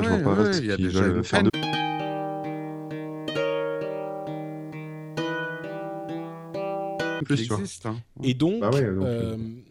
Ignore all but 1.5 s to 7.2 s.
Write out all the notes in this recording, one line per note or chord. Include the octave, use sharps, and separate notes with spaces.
D#3 G5
G#5
D#5 G5
G3
D#3
D#3
D#5
D#3 A#4 C#5
G3
D#3
D#3
E3 B4 D#5
G3
E3
G3
E3 B4 D#5